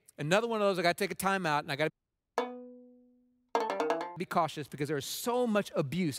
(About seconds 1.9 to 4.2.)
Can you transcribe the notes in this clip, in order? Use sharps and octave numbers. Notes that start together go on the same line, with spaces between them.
B3
A#3
A3
G3
D#3
E3
F3